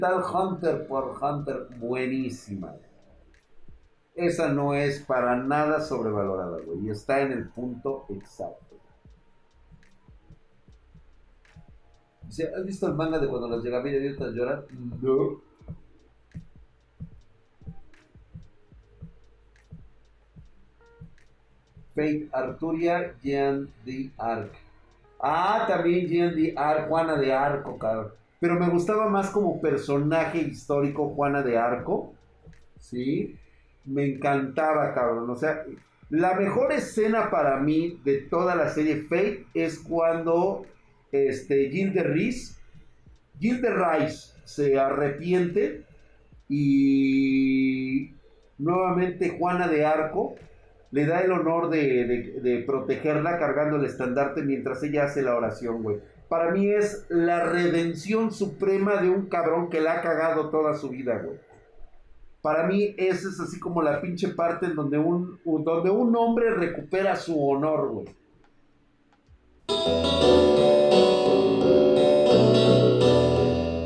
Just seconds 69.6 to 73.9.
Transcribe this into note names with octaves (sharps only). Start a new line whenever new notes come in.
E4 G#4
E2
C#4 E4
D2 B3 D4
D3
F#3 G#3 B3
A1
D2
D3
B3
B1 A3
A3 C#4
B1
E2 B3 D4
E2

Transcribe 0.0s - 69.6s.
tal Hunter por Hunter? Buenísima. Esa no es para nada sobrevalorada, güey. Y está en el punto exacto. ¿Has visto el manga de cuando las llega a lloran? No. Fate Arturia Jean de Arc. Ah, también Jean de Arc, Juana de Arco, cabrón. Pero me gustaba más como personaje histórico Juana de Arco. ¿Sí? Me encantaba, cabrón. O sea, la mejor escena para mí de toda la serie Fate es cuando este, de Riz, Gil de Rice se arrepiente y nuevamente Juana de Arco le da el honor de, protegerla cargando el estandarte mientras ella hace la oración, güey. Para mí es la redención suprema de un cabrón que la ha cagado toda su vida, güey. Para mí esa es así como la pinche parte en donde un, donde un hombre recupera su honor, güey.